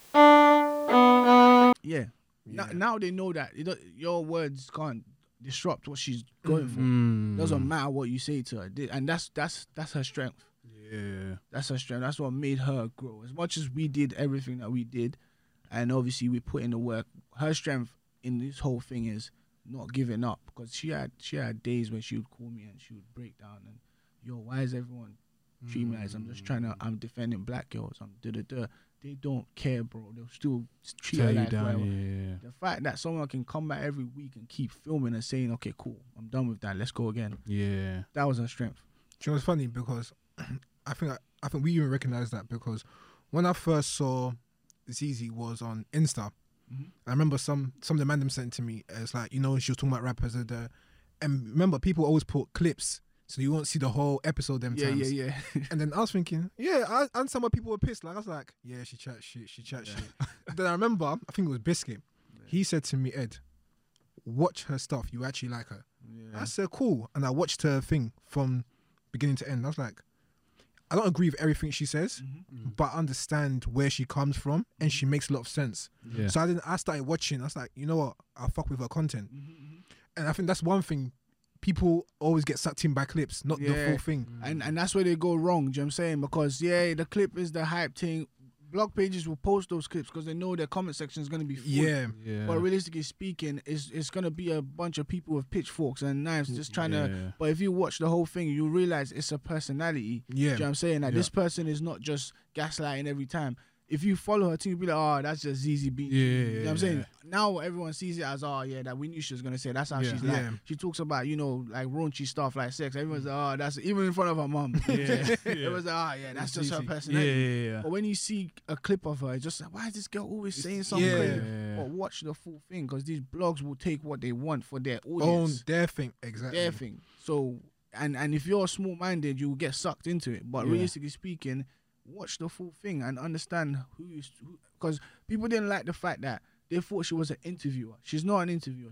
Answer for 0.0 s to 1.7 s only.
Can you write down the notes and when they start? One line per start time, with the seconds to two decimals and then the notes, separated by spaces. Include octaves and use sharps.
0.15 D4
0.89 B3
1.26 B3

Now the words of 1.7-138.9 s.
yeah. Now, Yeah. now they know that it, don't- your words can't disrupt what she's going for. Mm. Doesn't matter what you say to her, and that's that's that's her strength. Yeah. That's her strength. That's what made her grow. As much as we did everything that we did, and obviously we put in the work. Her strength in this whole thing is not giving up because she had she had days when she would call me and she would break down and yo, why is everyone treating me like? I'm just trying to I'm defending black girls. I'm da da da. they don't care, bro. They'll still treat Tear her you like down. whatever. Yeah. The fact that someone can come back every week and keep filming and saying, "Okay, cool, I'm done with that. Let's go again." Yeah. That was her strength. Do you know what's funny? Because I think I think we even recognize that because when I first saw Zeze was on Insta, Mhm. I remember some some of the man them sent to me It's like you know she was talking about rappers and the and remember people always put clips so you won't see the whole episode them Yeah, times. yeah, yeah. And then I was thinking, yeah, I I understand why people were pissed. Like I was like, yeah, she chat shit, she chat Yeah. shit. then I remember, I think it was Biscuit. He said to me, Ed, watch her stuff. You actually like her. yeah. I said, cool. And I watched her thing from beginning to end. I was like, I don't agree with everything she says, Mhm. but I understand where she comes from and she makes a lot of sense. Yeah. So I didn't I started watching. I was like, you know what? I'll fuck with her content. Mhm. And I think that's one thing. People always get sucked in by clips, not the Yeah. full thing. and and that's where they go wrong. Do you know what I'm saying? Because yeah, the clip is the hype thing. Blog pages will post those clips because they know their comment section is going to be full. Yeah. yeah. But realistically speaking, it's it's gonna be a bunch of people with pitchforks and knives mm, just trying to. But if you watch the whole thing, you realize it's a personality. Yeah. Do you know what I'm saying? That Yeah. this person is not just gaslighting every time. If you follow her team, you'll be like, oh, that's just Zeze beat. Yeah, You know what I'm saying? yeah. Now everyone sees it as, oh, yeah, that we knew she was going to say. That's how Yeah. she's like. Yeah. She talks about, you know, like raunchy stuff like sex. Everyone's like, oh, that's even in front of her mom. Yeah. it was like, oh, yeah, that's It's just her easy. Yeah, personality. yeah, yeah. But when you see a clip of her, it's just like, why is this girl always saying something yeah. crazy? Yeah. But watch the full thing because these blogs will take what they want for their Own audience their thing. Exactly. their thing. So and and if you're small minded, you will get sucked into it. But realistically speaking, watch the full thing and understand who you because people didn't like the fact that they thought she was an interviewer. She's not an interviewer.